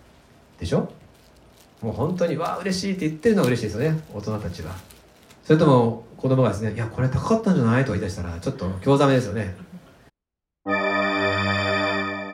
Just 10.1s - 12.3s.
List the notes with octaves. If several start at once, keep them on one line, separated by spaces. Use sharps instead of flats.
G2 D#5 A6 D7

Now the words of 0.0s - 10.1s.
でしょ？もう本当にわあ嬉しいって言ってるのが嬉しいですよね。大人たちは。それとも子供がですね「いやこれ高かったんじゃない?」と言い出したらちょっと興ざめですよね。